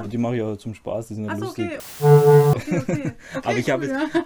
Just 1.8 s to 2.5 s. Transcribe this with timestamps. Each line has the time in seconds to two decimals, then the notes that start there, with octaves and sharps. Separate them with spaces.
2.02 D3
2.24 D3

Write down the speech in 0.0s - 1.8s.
aber die mache ich ja zum Spaß, die sind ja Achso, lustig.